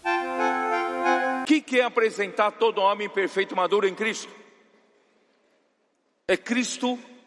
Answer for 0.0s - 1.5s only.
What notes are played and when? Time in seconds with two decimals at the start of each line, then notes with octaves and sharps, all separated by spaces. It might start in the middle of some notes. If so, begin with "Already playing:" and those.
0.05 F4 G5 A5
0.22 C4
0.38 A4 F#5 G#5
0.55 F4
0.71 F4 F5 G5
0.87 C4
1.04 C4 F#5 G#5
1.20 C4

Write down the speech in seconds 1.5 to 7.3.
que, que é apresentar todo homem perfeito, maduro em Cristo? É Cristo,